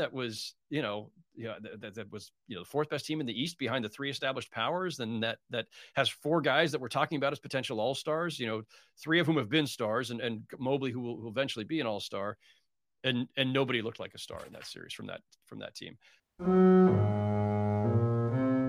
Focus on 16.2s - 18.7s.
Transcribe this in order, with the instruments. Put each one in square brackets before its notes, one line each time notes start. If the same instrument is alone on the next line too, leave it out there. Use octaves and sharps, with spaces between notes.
[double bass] F#3
G#2
A#2
C3